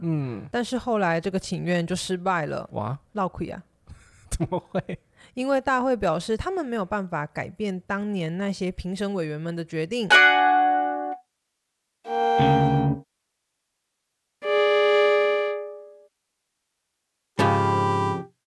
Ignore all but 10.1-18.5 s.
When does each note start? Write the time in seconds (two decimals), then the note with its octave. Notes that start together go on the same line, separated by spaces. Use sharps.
10.11 D4 F#4 F#5 G#5
12.08 A#3 G5
12.39 D2 C#3
14.45 G#4 D5
17.39 F2 G#2 C#3 F3 G4 B5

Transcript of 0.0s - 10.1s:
嗯，但是后来这个请愿就失败了。哇，闹亏啊？怎么会？因为大会表示他们没有办法改变当年那些评审委员们的决定。